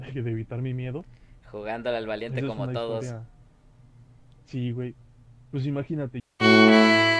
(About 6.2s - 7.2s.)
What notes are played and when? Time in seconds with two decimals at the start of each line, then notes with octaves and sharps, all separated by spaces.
6.41 A2 F#4
6.70 E4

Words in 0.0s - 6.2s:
de, de evitar mi miedo. Jugándole al valiente Esa es como todos. historia- Sí, güey. Pues imagínate,